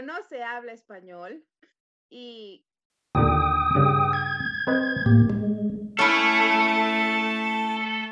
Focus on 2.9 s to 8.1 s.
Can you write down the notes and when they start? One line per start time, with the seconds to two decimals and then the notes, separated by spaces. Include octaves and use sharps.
3.15 D#2 A#2 D3 G5 D#6
3.75 G2 C#3
4.13 G#6
4.67 C4 B4 D#5
5.06 A2 A#3 G4
5.30 G#3
5.99 A3 C#4 E4 A4 A5